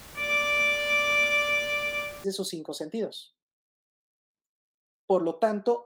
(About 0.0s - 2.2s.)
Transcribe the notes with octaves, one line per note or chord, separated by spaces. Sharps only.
D5 D6